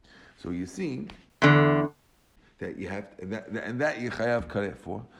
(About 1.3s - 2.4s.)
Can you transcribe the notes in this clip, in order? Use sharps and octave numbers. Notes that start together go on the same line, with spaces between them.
E2 D3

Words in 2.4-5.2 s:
that you have to, and that and that you chayav karet for.